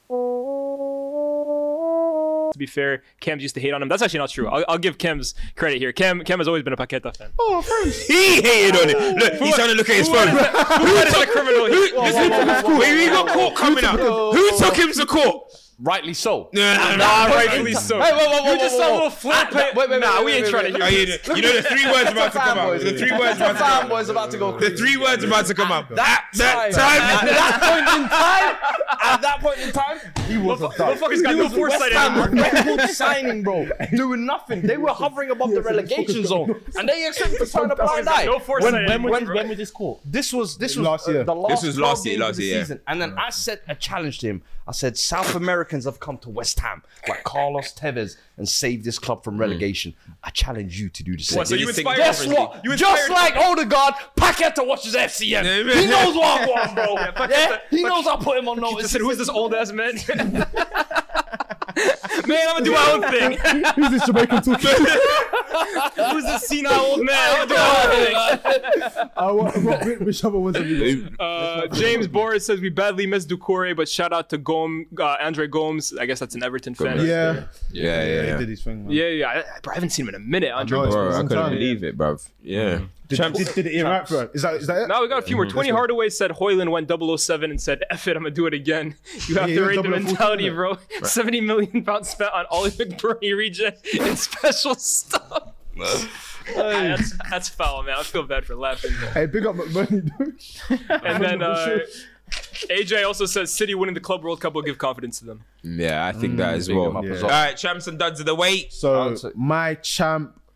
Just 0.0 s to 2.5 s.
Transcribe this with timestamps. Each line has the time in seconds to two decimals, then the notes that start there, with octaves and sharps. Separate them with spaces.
0.11 B3
0.44 C#4
0.77 C#4
1.11 D4
1.45 D4
1.78 E4
2.12 D#4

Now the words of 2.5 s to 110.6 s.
To be fair, Cam's used to hate on him. That's actually not true. I'll, I'll give Cam's credit here. Cam Cam has always been a Paqueta fan. Oh, of course. He hated on it. Look, he's trying to look at his phone. Who is a criminal? He- Wait, we got court coming up. Who took him to court? Rightly so. No, no, no. Nah, rightfully so. Hey, whoa, whoa, whoa, You just whoa, saw a whoa. little flip. Ah, that- wait, wait, nah, wait, we ain't wait, trying wait, to hear you, this. know- you know the three words about to come out. The three words about to come out. About to go The three words about to come out. At that At time. that point in time, at that point in time, he was a dud. Motherfucker's got no was foresight anymore. signing, bro. Doing nothing. They were hovering above the relegation zone, and they expect to turn a blind eye. No foresight When, when, when, when was this call? This was this was Last uh, year. This was last year, last year, yeah. And then I said I challenged him. I said South Americans have come to West Ham like Carlos Tevez and saved this club from hmm. relegation. I challenge you to do the same. What, so you Did you inspired think- Guess what? You Just inspired- like Odegaard, Paqueta watches FCM. he knows what I want, bro. Yeah, Paqueta- he knows I put him on He notice. said, "Who's this old ass man?" man, I'm gonna do my own thing. Who's this Jamaican talking? Who's this senile old man? I'm gonna do my own thing. uh, what, what, which other ones have you got? Uh, James Boris says we badly missed Doucouré, but shout out to Gom, uh, Andre Gomes. I guess that's an Everton fan. Yeah, Yeah, yeah, he yeah. did his thing. Man. yeah, yeah. I, bro, I haven't seen him in a minute. Andre know, Gomes. Bro, I couldn't time. believe it, bruv. Yeah. Did, Champs- did, did it even right for her? Is that is that it? Now we got a few more. 20 Hardaway said Højlund went 007 and said, F it, I'm gonna do it again. You have Yeah, to rate the 014, mentality, isn't bro. 70 million pounds spent on Ollie McBurnie region and special stuff. that's, that's foul, man. I feel bad for laughing. Hey, big up McBurnie, dude. And then uh, AJ also says City winning the Club World Cup will give confidence to them. Yeah, I think that as well. him up as well. right, champs and duds of the weight. So my champ,